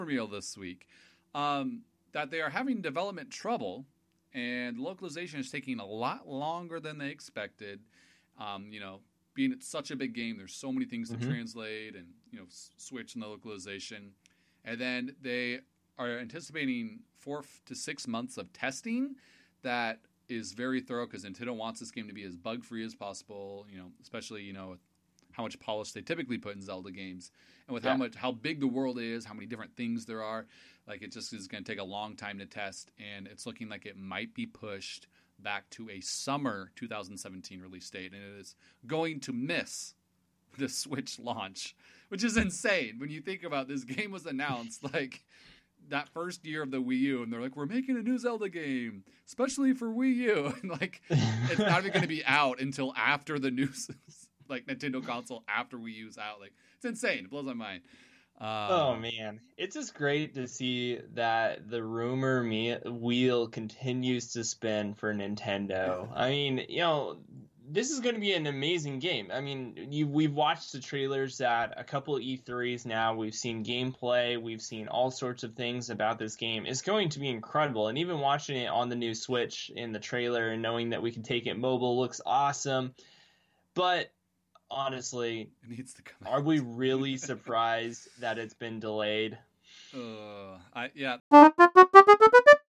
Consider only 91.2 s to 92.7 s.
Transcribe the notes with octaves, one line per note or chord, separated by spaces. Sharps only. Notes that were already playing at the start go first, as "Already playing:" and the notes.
D4
D#4
F4
F#4
G4
G#4
A4
B4
D5